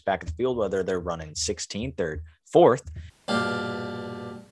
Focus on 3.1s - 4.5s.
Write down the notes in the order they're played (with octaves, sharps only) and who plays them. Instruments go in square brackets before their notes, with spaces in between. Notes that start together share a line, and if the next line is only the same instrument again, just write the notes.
[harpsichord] A#1 G2 B2 G4 F5